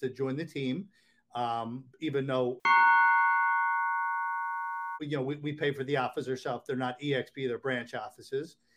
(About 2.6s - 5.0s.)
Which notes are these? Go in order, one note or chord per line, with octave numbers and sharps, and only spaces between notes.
A#5 C#6 F#6 C7 C#7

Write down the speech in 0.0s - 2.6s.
that join the team. Um, even though